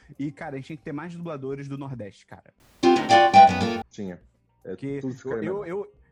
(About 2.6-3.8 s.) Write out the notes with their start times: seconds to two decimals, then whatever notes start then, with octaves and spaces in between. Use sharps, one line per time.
2.83 B3 C4 F4 G4
2.96 D2 A2 E3 D#4
3.09 F4 F#4 A4 D5 F5 G5
3.33 G#3 B4 E5 G5
3.47 F#2 B3 B4
3.61 A#3 F4 A4